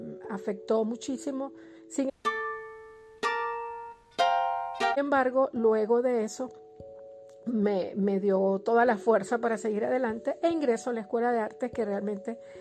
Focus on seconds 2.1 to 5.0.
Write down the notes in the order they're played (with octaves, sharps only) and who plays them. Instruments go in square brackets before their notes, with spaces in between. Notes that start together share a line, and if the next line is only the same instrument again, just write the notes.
[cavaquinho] A4 D6
A#4 A5 D6
C5 F5 G5 A#5
G4 A#4 F5 G5